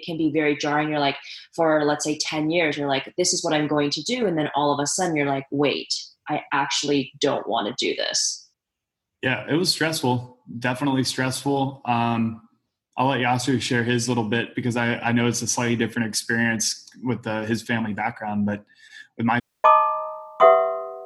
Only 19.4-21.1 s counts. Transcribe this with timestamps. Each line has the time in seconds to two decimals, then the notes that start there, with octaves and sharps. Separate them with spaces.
19.64 D#5 A5 A#5 C6 D6 D#6
20.40 G4 B4 E5 F#5 C6 D#6